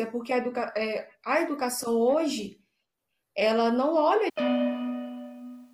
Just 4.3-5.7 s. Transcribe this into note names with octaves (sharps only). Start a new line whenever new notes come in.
B3 D5 D#5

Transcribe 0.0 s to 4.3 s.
é porque a, educa é, a educação hoje ela não olha